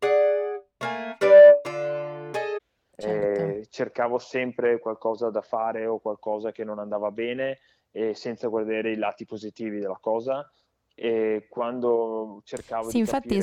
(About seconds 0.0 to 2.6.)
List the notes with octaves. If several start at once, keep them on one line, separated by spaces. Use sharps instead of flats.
G#4 D5 F#5
A3 A#3 G#5
G3 D4 B4 D5
D3 F4 A4
G#4 A4 D#5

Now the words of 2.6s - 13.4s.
Certo. Eh, cercavo sempre qualcosa da fare o qualcosa che non andava bene e senza guardare i lati positivi della cosa. E quando cercavo sì, di infatti capire...